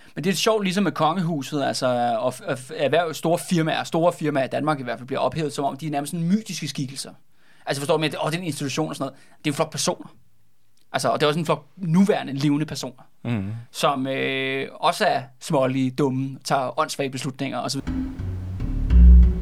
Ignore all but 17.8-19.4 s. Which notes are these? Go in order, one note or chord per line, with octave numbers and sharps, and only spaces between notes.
C4 D#4
F#2
D1 D2
B1 F3
F#3